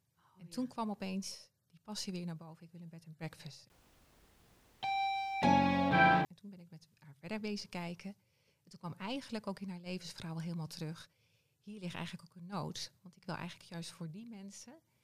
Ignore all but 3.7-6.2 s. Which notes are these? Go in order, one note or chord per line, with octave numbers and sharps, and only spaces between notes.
G5
F#1 C#4 G#5
D3 F3 E4 G5